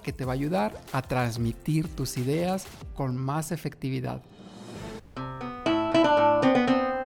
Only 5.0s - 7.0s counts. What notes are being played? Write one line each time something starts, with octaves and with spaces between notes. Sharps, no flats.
C3
B3
A2 E4
A2 E4
D4
A2
B3 C4
B3
B3 C4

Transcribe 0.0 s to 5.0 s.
que te va a ayudar a transmitir tus ideas con más efectividad.